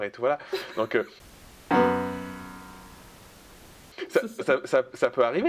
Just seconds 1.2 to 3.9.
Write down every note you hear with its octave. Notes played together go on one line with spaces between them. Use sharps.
F#2 B3